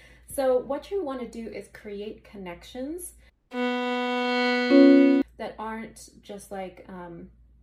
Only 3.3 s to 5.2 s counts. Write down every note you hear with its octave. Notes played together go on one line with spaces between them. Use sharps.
B3
C#4 F4 C#5